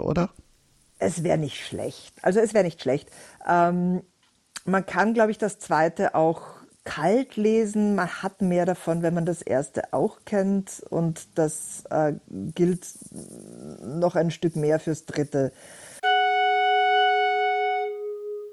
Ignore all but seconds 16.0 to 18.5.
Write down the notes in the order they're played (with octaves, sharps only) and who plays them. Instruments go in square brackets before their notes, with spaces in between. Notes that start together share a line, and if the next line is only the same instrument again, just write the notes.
[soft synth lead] G#4 [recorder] F#5